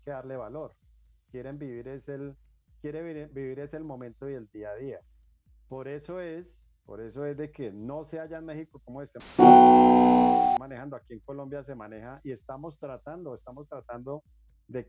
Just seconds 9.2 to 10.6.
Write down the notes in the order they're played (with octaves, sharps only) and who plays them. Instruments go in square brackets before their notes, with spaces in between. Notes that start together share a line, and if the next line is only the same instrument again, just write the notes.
[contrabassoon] B1 [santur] F#4 G5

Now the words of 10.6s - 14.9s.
manejando, aquí en Colombia se maneja y estamos tratando, estamos tratando de